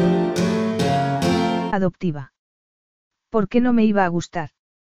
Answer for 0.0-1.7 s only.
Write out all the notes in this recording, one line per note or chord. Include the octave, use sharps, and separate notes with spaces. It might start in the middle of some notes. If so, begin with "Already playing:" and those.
Already playing: F3 A3 D4 G4 A#4
A2 F#3 A3
C#3 F#3 A#3 C#4
F3 A3 C4 F4 A#4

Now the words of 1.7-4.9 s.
adoptiva. ¿Por qué no me iba a gustar?